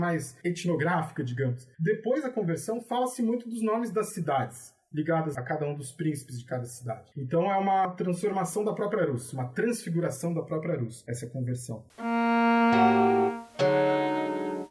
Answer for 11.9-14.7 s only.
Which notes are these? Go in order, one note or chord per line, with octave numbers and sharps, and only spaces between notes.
A#3
A2 F#4 G4
D3 F#3 G#3 D#4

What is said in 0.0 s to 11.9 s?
mais etnográfica, digamos. Depois da conversão, fala-se muito dos nomes das cidades ligadas a cada um dos príncipes de cada cidade. Então é uma transformação da própria Rus, uma transfiguração da própria Rus, essa conversão.